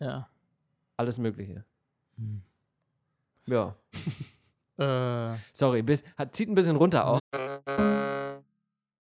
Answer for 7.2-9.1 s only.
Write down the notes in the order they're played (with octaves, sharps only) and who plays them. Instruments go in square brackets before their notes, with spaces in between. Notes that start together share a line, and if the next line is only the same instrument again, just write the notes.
[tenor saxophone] C#3
C3
C#3
C#3
[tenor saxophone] C#3 [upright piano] G#3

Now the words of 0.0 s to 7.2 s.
Ja. Alles Mögliche. Hm. Ja. Äh, Sorry, bis, hat, zieht ein bisschen runter auch.